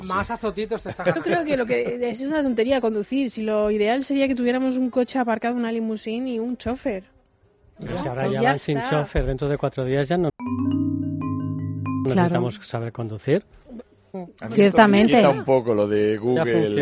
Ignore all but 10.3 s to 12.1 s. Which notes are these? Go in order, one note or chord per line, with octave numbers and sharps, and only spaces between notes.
B3
G2 C4
C#4
D#3
D#4
G2
D#3
G#2 C4
D#3
G#2
D#3
C4